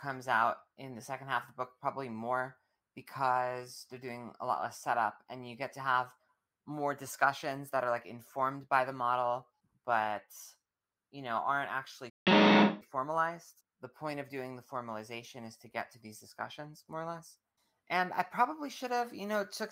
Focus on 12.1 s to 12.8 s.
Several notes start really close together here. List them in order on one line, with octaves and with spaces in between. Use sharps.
F#3 G#3 D#4